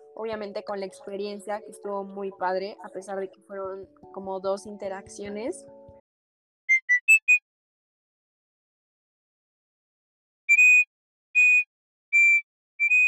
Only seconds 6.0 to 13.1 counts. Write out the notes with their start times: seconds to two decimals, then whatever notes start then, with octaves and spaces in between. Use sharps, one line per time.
6.69 C7
6.89 B6
7.09 E7
7.29 D#7
10.49 D7
10.57 D#7
11.36 D#7
12.13 D7
12.80 D7
12.90 D#7